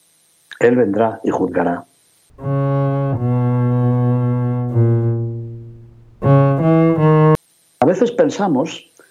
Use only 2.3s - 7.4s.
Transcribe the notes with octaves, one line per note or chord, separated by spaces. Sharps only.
C#3
B2
A#2
C#3
E3
D#3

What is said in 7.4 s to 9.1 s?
A veces pensamos